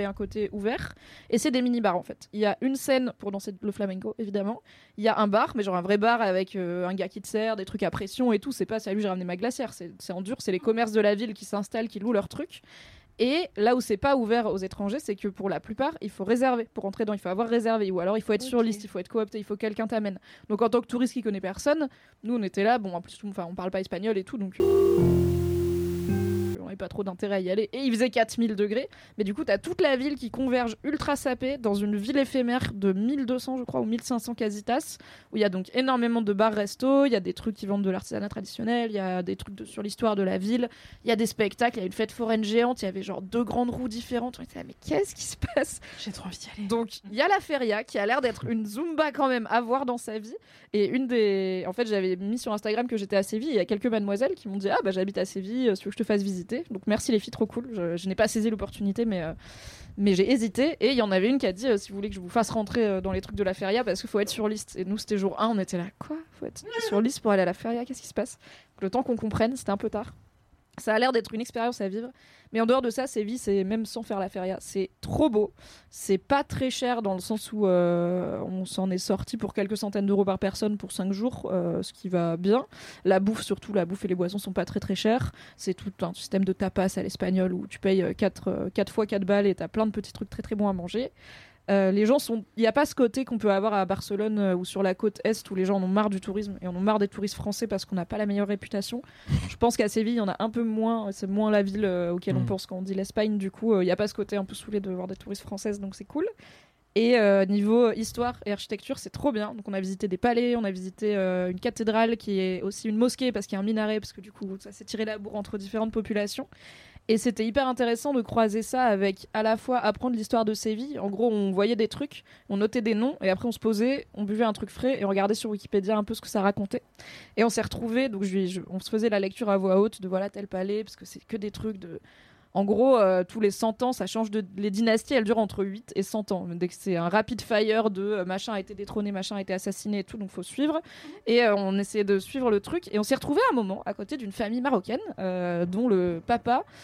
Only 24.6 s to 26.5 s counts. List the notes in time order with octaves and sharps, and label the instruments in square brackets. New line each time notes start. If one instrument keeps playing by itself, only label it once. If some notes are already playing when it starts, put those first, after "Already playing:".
Already playing: [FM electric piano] F2 G3 F4 G4 A#4
F2 C3 F3
G2 G3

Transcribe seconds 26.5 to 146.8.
euh, on n'avait pas trop d'intérêt à y aller. Et il faisait 4000 degrés, mais du coup t'as toute la ville qui converge ultra sapée dans une ville éphémère de 1200 je crois ou 1500 casitas, où il y a donc énormément de bars resto, il y a des trucs qui vendent de l'artisanat traditionnel, il y a des trucs de- sur l'histoire de la ville, il y a des spectacles, il y a une fête foraine géante, il y avait genre deux grandes roues différentes. On était là, mais qu'est-ce qui se passe J'ai trop envie d'y aller. Donc il y a la feria qui a l'air d'être une zumba quand même à voir dans sa vie. Et une des, en fait, j'avais mis sur Instagram que j'étais à Séville. et Il y a quelques mademoiselles qui m'ont dit ah bah j'habite à Séville, euh, tu veux que je te fasse visiter. Donc merci les filles, trop cool. Je, je n'ai pas saisi l'opportunité, mais euh, mais j'ai hésité. Et il y en avait une qui a dit euh, si vous voulez que je vous fasse rentrer dans les trucs de la feria parce qu'il faut être sur liste. Et nous c'était jour 1, on était là quoi? Faut être sur liste pour aller à la feria Qu'est-ce qui se passe? Le temps qu'on comprenne, c'était un peu tard. Ça a l'air d'être une expérience à vivre. Mais en dehors de ça, Séville, c'est même sans faire la feria, c'est trop beau. C'est pas très cher dans le sens où euh, on s'en est sorti pour quelques centaines d'euros par personne pour 5 jours, euh, ce qui va bien. La bouffe, surtout, la bouffe et les boissons sont pas très très chères. C'est tout un système de tapas à l'espagnol où tu payes 4, fois 4 balles et t'as plein de petits trucs très très bons à manger. Euh, les gens sont, il n'y a pas ce côté qu'on peut avoir à Barcelone euh, ou sur la côte est où les gens en ont marre du tourisme et en ont marre des touristes français parce qu'on n'a pas la meilleure réputation. Je pense qu'à Séville, il y en a un peu moins. C'est moins la ville euh, auquel on Mm. pense quand on dit l'Espagne. Du coup, euh, il n'y a pas ce côté un peu saoulé de voir des touristes françaises, donc c'est cool. Et niveau histoire et architecture, c'est trop bien. Donc on a visité des palais, on a visité une cathédrale qui est aussi une mosquée parce qu'il y a un minaret, parce que du coup ça s'est tiré la bourre entre différentes populations. Et c'était hyper intéressant de croiser ça avec à la fois apprendre l'histoire de Séville. En gros, on voyait des trucs, on notait des noms et après on se posait, on buvait un truc frais et on regardait sur Wikipédia un peu ce que ça racontait. Et on s'est retrouvés, donc je, je- on se faisait la lecture à voix haute de voilà tel palais parce que c'est que des trucs de en gros, euh, tous les 100 ans, ça change de. Les dynasties, elles durent entre 8 et 100 ans. Dès que c'est un rapid fire de euh, machin a été détrôné, machin a été assassiné et tout, donc faut suivre. Et euh, on essayait de suivre le truc. Et on s'est retrouvé un moment à côté d'une famille marocaine dont le papa